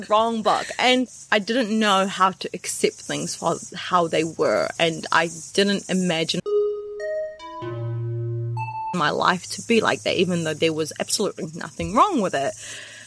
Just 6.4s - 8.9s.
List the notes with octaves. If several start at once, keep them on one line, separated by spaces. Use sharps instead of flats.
G#4
D#5
E4
A#2
A5